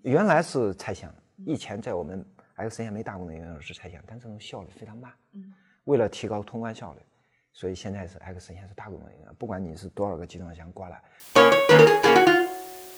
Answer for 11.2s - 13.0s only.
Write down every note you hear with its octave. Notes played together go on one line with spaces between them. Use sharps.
B2 A#3 C#4 C#5
C#5
D#3 A#3 C#4 B4
A#4
G#4
B2 A#3 C#4 G#4
F#4
F4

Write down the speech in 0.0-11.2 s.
原来是拆箱，以前在我们 X 射线没大功能应用是拆箱，但这种效率非常慢。嗯，为了提高通关效率。所以现在是 X 射线是大规模的，不管你是多少个集装箱过来，